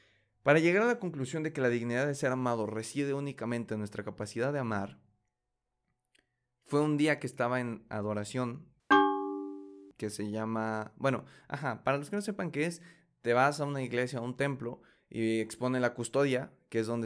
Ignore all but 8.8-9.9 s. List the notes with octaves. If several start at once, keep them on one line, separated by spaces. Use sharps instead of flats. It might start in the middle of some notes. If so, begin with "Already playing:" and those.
D4 G4 D6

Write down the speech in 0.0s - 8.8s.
Para llegar a la conclusión de que la dignidad de ser amado reside únicamente en nuestra capacidad de amar, fue un día que estaba en adoración